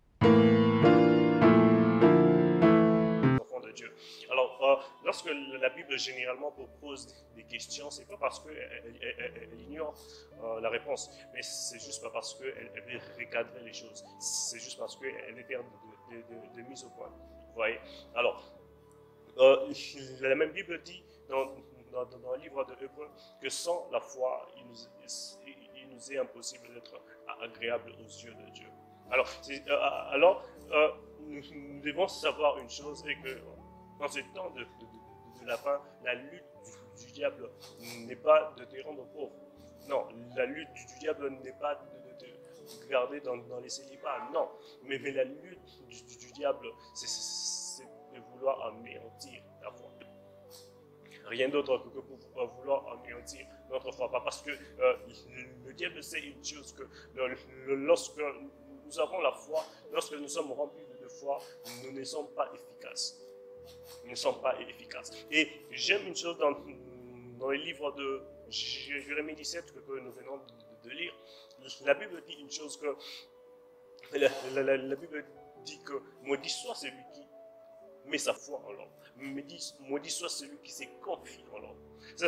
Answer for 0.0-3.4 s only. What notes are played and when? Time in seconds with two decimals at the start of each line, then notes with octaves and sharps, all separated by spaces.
0.21 A2 E3 A#3
0.81 E3 A#3 D4 F4
1.41 A#2 F3 A3 E4
2.01 D3 F3 A#3 E4
2.62 E3 A3 E4
3.23 C3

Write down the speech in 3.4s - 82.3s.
enfants de Dieu. Alors, euh, lorsque la Bible généralement propose des questions, c'est pas parce qu'elle elle, ignore euh, la réponse, mais c'est juste pas parce qu'elle elle veut recadrer les choses. C'est juste parce qu'elle est perte de, de, mise au point. Vous voyez? Alors, euh, la même Bible dit dans, le livre de Hébreu que sans la foi, il nous, il nous est impossible d'être agréable aux yeux de Dieu. Alors, euh, alors euh, nous, devons savoir une chose, et que dans ce temps de, de, la fin, la lutte du, diable n'est pas de te rendre pauvre. Non, la lutte du diable n'est pas de, te garder dans, les célibats. Non, mais, mais la lutte du, diable, c'est de vouloir anéantir ta foi rien d'autre que, pour vouloir anéantir notre foi. Parce que euh, le, diable sait une chose que lorsque nous avons la foi, lorsque nous sommes remplis de foi, nous ne sommes pas efficaces. Nous ne sommes pas efficaces. Et j'aime une chose dans, les livres de Jérémie 17 que, nous venons de, lire. La Bible dit une chose que la, Bible dit que maudit soit celui qui met sa foi en l'homme. Maudit, soit celui qui s'est confié en l'homme. Ça,